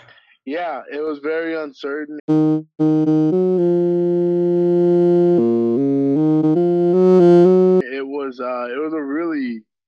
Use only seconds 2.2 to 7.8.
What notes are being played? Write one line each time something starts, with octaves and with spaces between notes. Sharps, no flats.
D#3
D#3
D#3
F#3
F3
A#2
C#3
D#3
D#3
F3
F#3
F3
F#3